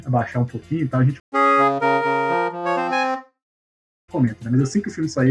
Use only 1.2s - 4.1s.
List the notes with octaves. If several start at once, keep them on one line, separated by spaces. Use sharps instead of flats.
C#4 G#4
C#3
C#3 A#4
C#3
F3
F3
C#5
C4 C5
G#5